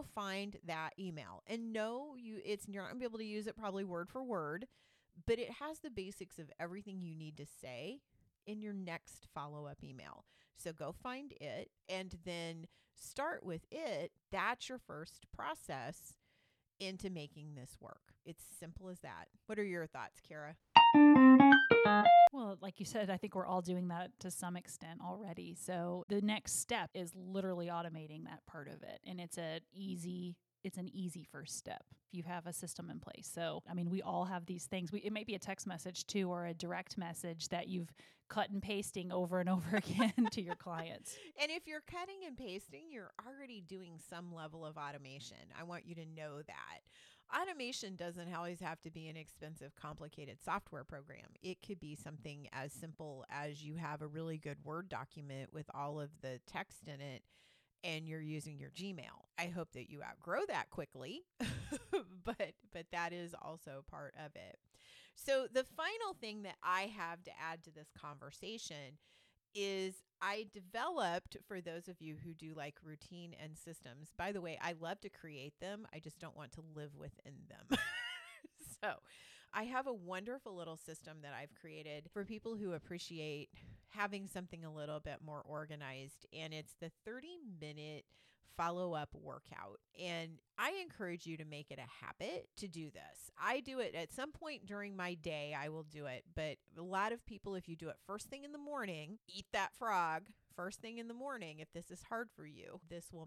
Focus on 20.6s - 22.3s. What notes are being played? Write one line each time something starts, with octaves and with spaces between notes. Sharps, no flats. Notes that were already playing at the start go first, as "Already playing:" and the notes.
A#5
D4
C4
C#4
G6
A#4
G#3
F5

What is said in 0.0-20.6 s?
find that email. And no, you it's you're not gonna be able to use it probably word for word, but it has the basics of everything you need to say in your next follow up email. So go find it and then start with it. That's your first process into making this work. It's simple as that. What are your thoughts, Kara?